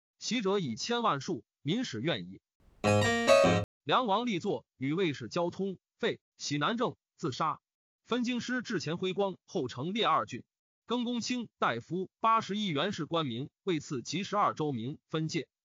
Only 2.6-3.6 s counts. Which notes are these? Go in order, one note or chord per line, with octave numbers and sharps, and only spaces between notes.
G#2 G#5
A#3 A#5
C#4 D#4 C#5 E5 C#6
F2 G#2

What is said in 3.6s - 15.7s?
梁王立作，与卫士交通，废喜南郑，自杀。分京师至前辉光，后成列二郡。更公卿大夫八十一元氏官名，位次及十二州名分界。